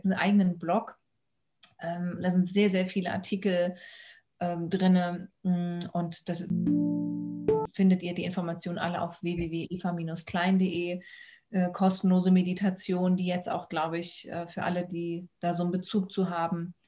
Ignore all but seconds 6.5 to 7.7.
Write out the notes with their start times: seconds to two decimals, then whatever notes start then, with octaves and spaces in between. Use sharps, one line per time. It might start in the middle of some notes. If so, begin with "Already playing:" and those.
Already playing: A#2 F3 A3
6.67 D4
7.48 C#3 E3 A4